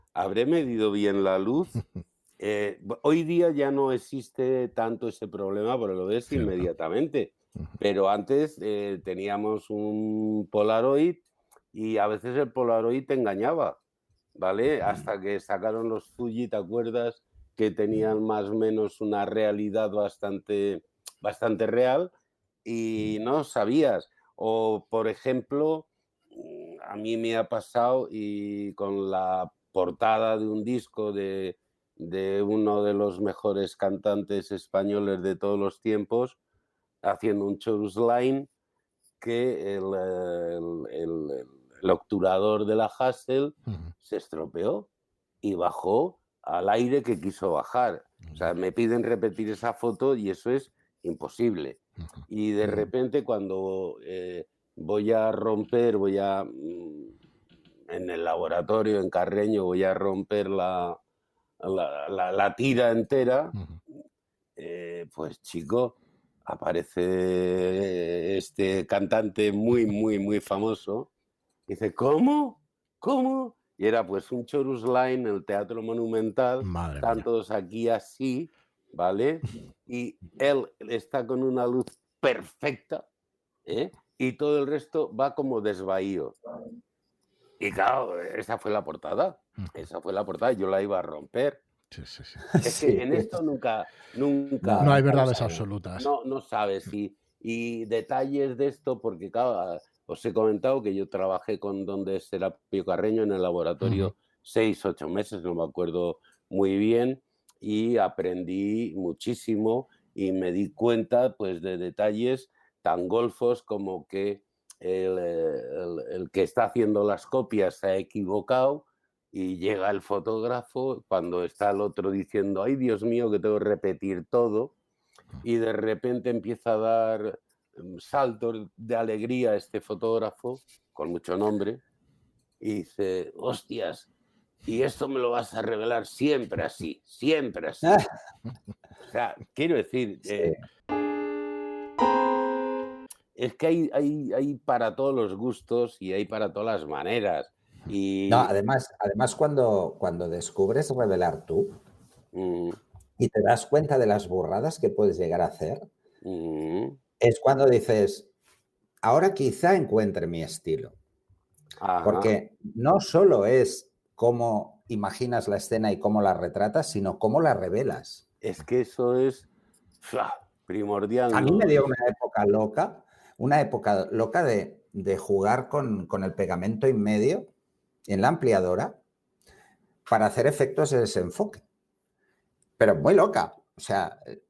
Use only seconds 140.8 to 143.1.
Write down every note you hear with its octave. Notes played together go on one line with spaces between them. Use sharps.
D4 G#4
C4 G#4 B4 G5 A#5 B5